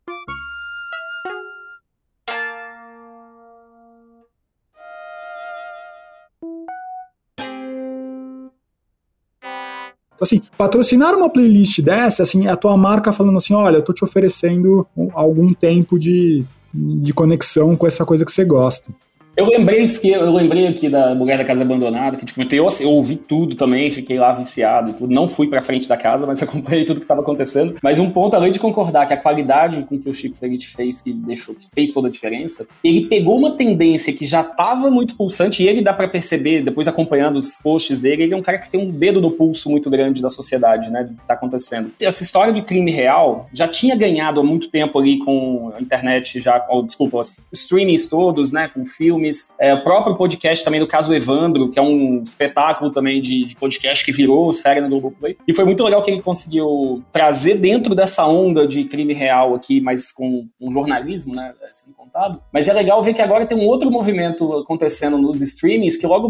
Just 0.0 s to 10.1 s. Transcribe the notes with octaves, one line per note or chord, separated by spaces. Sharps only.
F4 D6
C#2 C#6 F6
E5
F#4 G#4
A#3 A5
D#5 F5
E4
F#5
C4 G4 G#4
G3 B3 C4